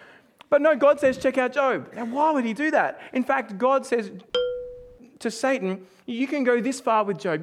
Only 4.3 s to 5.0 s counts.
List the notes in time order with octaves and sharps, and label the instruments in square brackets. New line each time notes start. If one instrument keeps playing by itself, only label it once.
[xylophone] B4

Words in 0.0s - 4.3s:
But no, God says, check out Job. Now, why would he do that? In fact, God says